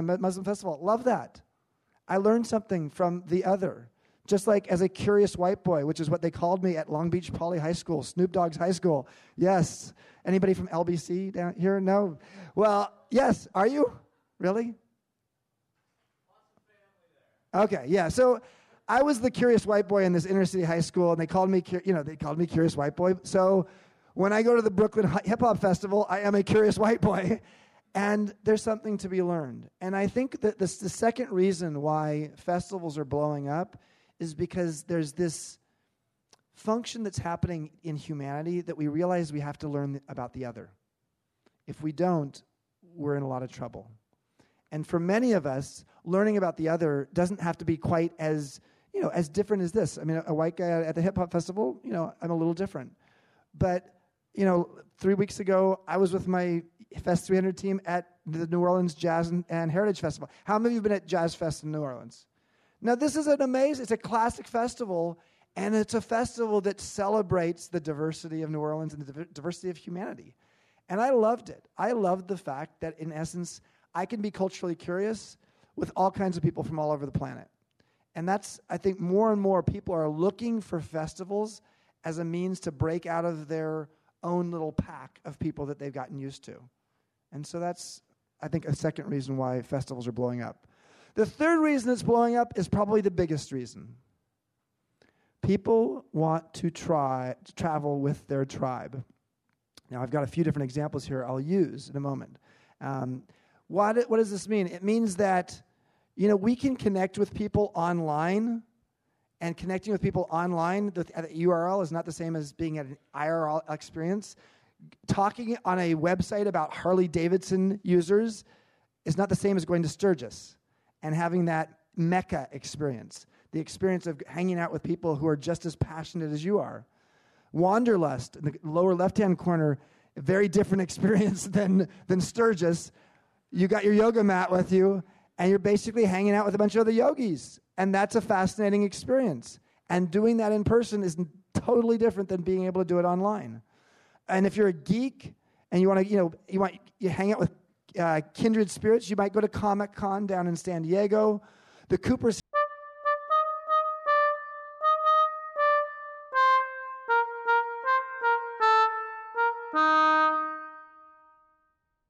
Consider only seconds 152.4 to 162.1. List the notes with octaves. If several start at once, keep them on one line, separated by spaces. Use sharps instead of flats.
D5
D5
D#5
D#5
D5
D#5
D#5
D5
C5
A#4
A#4
C5
A#4
A4
A#4
D#4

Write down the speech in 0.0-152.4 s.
Muslim festival. Love that. I learned something from the other. Just like as a curious white boy, which is what they called me at Long Beach Poly High School, Snoop Dogg's high school. Yes. Anybody from LBC down here? No. Well, yes. Are you? Really? Okay, yeah. So I was the curious white boy in this inner city high school, and they called me, you know, they called me curious white boy. So when I go to the Brooklyn Hip Hop Festival, I am a curious white boy. And there's something to be learned. And I think that this, the second reason why festivals are blowing up is because there's this function that's happening in humanity that we realize we have to learn about the other. If we don't, we're in a lot of trouble. And for many of us, learning about the other doesn't have to be quite as, you know, as different as this. I mean, a white guy at the hip hop festival, you know, I'm a little different. But you know, three weeks ago, I was with my Fest 300 team at the New Orleans Jazz and, Heritage Festival. How many of you have been at Jazz Fest in New Orleans? Now, this is an amazing, it's a classic festival, and it's a festival that celebrates the diversity of New Orleans and the diversity of humanity. And I loved it. I loved the fact that, in essence, I can be culturally curious with all kinds of people from all over the planet. And that's, I think, more and more people are looking for festivals as a means to break out of their own little pack of people that they've gotten used to. And so that's, I think, a second reason why festivals are blowing up. The third reason it's blowing up is probably the biggest reason. People want to try to travel with their tribe. Now, I've got a few different examples here I'll use in a moment. Um, what, what does this mean? It means that, you know, we can connect with people online and connecting with people online the, URL is not the same as being at an IRL experience. Talking on a website about Harley Davidson users is not the same as going to Sturgis and having that Mecca experience, the experience of hanging out with people who are just as passionate as you are. Wanderlust in the lower left hand corner, very different experience than, than Sturgis. You got your yoga mat with you, and you're basically hanging out with a bunch of other yogis and that's a fascinating experience. And doing that in person is totally different than being able to do it online. And if you're a geek and you want to, you know, you want you hang out with uh, kindred spirits, you might go to Comic Con down in San Diego. The Cooper's